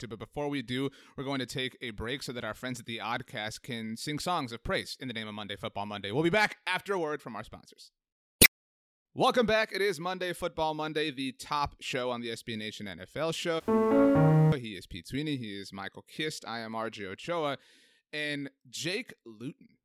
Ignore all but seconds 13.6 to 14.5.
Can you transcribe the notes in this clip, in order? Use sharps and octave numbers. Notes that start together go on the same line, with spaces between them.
A3
C#4
D#3